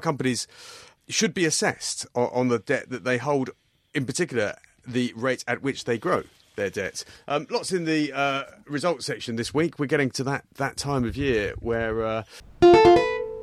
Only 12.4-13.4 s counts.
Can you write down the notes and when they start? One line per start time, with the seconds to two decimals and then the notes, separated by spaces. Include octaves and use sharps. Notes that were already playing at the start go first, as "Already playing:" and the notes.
12.62 F4
12.74 A4
12.85 F4
12.96 B4